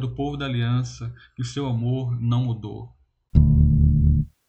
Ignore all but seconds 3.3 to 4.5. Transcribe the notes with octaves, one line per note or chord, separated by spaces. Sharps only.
D#1 D2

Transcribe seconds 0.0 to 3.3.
do povo da aliança que o seu amor não mudou.